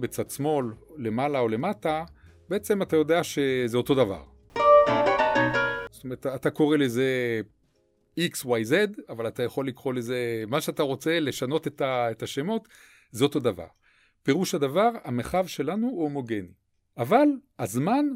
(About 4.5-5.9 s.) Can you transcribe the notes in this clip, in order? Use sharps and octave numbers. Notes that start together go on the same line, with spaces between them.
A#4 D5
A#2 A3 C#4 D4 E4
G4 B4 C#5 G5
B4 D#5 A5 A#5
B2 D#4 C#5
A#4 B4 C#5